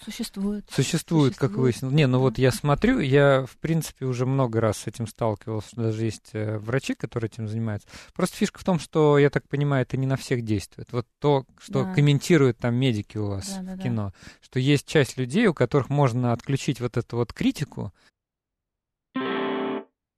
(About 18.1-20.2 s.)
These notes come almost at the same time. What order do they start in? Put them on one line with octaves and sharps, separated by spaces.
C4 G4 A#4 A3 D4